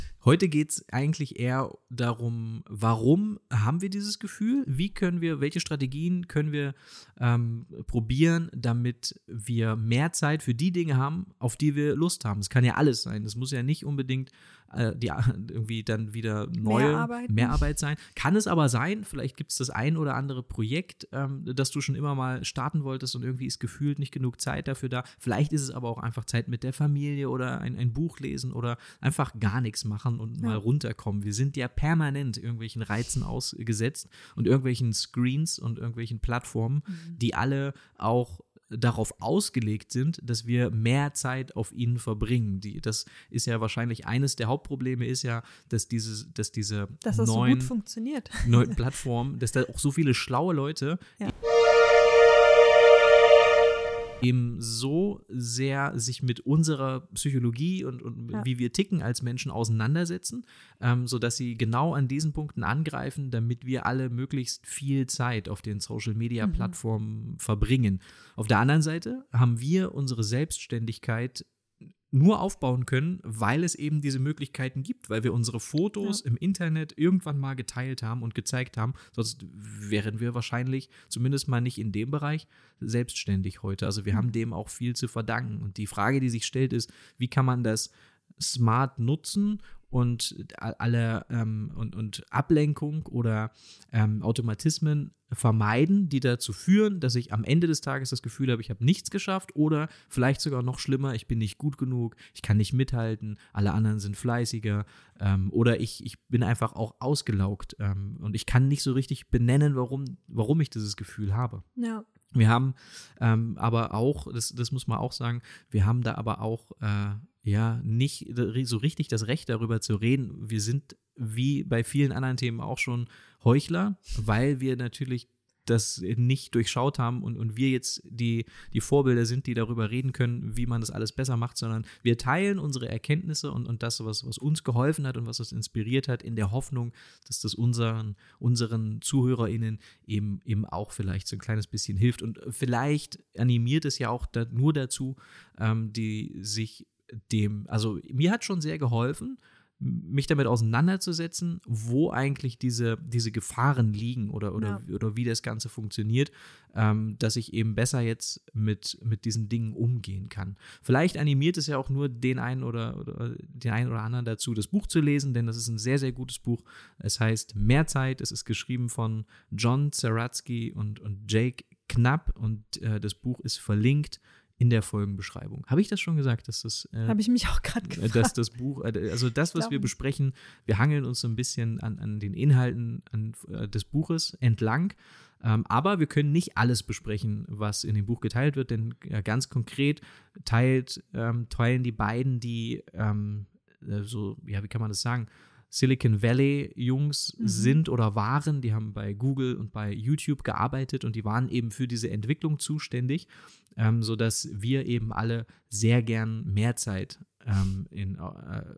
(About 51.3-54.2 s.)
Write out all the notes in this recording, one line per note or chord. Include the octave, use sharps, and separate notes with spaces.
A#4 D5 D#5 F5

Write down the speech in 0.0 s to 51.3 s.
Heute geht es eigentlich eher darum, warum haben wir dieses Gefühl? Wie können wir, welche Strategien können wir ähm, probieren, damit wir mehr Zeit für die Dinge haben, auf die wir Lust haben? Es kann ja alles sein. Das muss ja nicht unbedingt äh, die, irgendwie dann wieder neue Mehrarbeit sein. Kann es aber sein, vielleicht gibt es das ein oder andere Projekt, ähm, das du schon immer mal starten wolltest und irgendwie ist gefühlt nicht genug Zeit dafür da. Vielleicht ist es aber auch einfach Zeit mit der Familie oder ein, ein Buch lesen oder einfach gar nichts machen und ja. mal runterkommen. Wir sind ja permanent irgendwelchen Reizen ausgesetzt und irgendwelchen Screens und irgendwelchen Plattformen, mhm. die alle auch darauf ausgelegt sind, dass wir mehr Zeit auf ihnen verbringen. Die, das ist ja wahrscheinlich eines der Hauptprobleme ist ja, dass diese, dass diese dass das neuen, so neuen Plattformen, dass da auch so viele schlaue Leute ja.